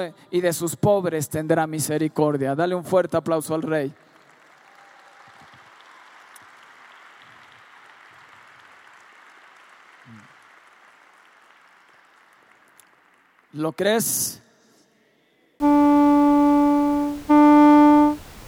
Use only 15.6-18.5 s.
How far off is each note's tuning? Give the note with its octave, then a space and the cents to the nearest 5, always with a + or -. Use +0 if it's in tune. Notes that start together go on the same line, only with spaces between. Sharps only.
D4 -20
D4 +15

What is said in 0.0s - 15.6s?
y de sus pobres tendrá misericordia. Dale un fuerte aplauso al Rey. ¿Lo crees?